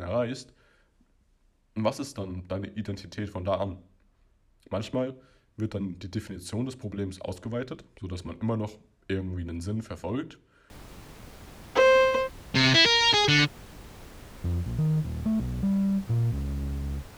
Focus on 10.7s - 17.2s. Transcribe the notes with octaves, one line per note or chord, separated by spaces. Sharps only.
C5
C3
E4
A#4
G#4
D3
F2
A#1
D#3
D#1
A3
B1
G3
A#2
C#2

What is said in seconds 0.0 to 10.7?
erreichst, was ist dann deine Identität von da an? Manchmal wird dann die Definition des Problems ausgeweitet, sodass man immer noch irgendwie einen Sinn verfolgt.